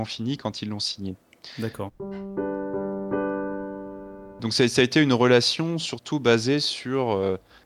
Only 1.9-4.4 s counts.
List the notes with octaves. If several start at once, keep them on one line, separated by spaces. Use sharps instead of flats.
G3
D4 G4 B4
G3
D4 G4 B4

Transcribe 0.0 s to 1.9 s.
fini quand ils l'ont signé. D'accord.